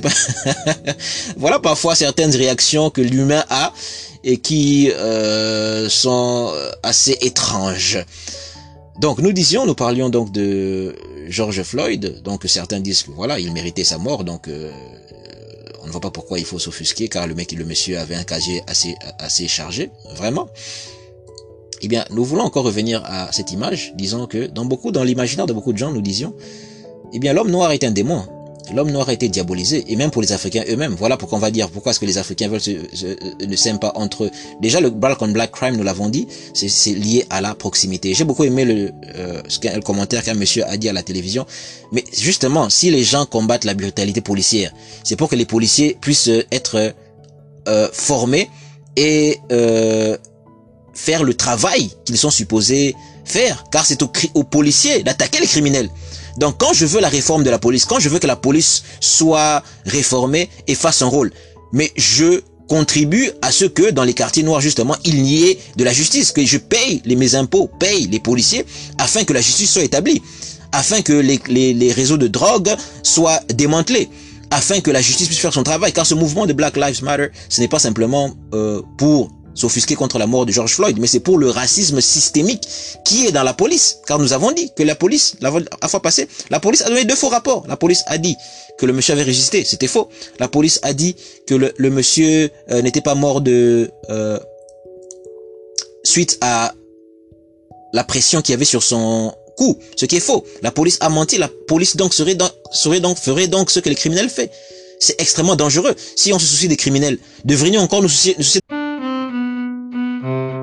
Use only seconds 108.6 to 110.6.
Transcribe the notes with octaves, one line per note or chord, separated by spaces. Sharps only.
D4
C4
B3
B3
C3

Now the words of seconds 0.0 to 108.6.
pas. voilà parfois certaines réactions que l'humain a et qui euh, sont assez étranges. Donc nous disions, nous parlions donc de George Floyd, donc certains disent que voilà, il méritait sa mort, donc euh, on ne voit pas pourquoi il faut s'offusquer car le mec, le monsieur avait un casier assez assez chargé, vraiment. Eh bien, nous voulons encore revenir à cette image, disons que dans beaucoup, dans l'imaginaire de beaucoup de gens, nous disions, eh bien, l'homme noir est un démon l'homme noir a été diabolisé, et même pour les Africains eux-mêmes. Voilà pourquoi on va dire pourquoi est-ce que les Africains veulent se, ne s'aiment pas entre eux. Déjà, le black on black crime, nous l'avons dit, c'est lié à la proximité. J'ai beaucoup aimé le, euh, le commentaire qu'un monsieur a dit à la télévision. Mais justement, si les gens combattent la brutalité policière, c'est pour que les policiers puissent être euh, formés et euh, faire le travail qu'ils sont supposés faire, car c'est aux, aux policiers d'attaquer les criminels. Donc quand je veux la réforme de la police, quand je veux que la police soit réformée et fasse un rôle, mais je contribue à ce que dans les quartiers noirs justement il n'y ait de la justice, que je paye les, mes impôts, paye les policiers afin que la justice soit établie, afin que les, les, réseaux de drogue soient démantelés afin que la justice puisse faire son travail. Car ce mouvement de Black Lives Matter, ce n'est pas simplement euh, pour s'offusquer contre la mort de George Floyd, mais c'est pour le racisme systémique qui est dans la police. Car nous avons dit que la police, la, fois passée, la police a donné deux faux rapports. La police a dit que le monsieur avait résisté, c'était faux. La police a dit que le, monsieur euh, n'était pas mort de euh, suite à la pression qu'il y avait sur son cou, ce qui est faux. La police a menti, la police donc serait, serait donc ferait donc ce que les criminels font. C'est extrêmement dangereux. Si on se soucie des criminels, devrions encore nous soucier, nous soucier